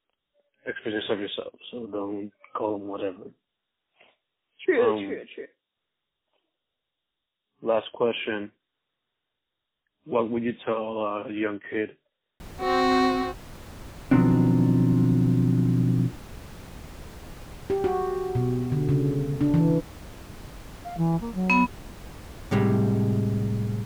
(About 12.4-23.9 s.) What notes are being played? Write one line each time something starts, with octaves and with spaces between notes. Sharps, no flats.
C4 F#4
B2 D#3 F3 F#3 C4 D4
G4
F#4
B2
D3
C#3
D4
E3
F5
E3
A#3
F#3
B3
A2 C3 G3 G#3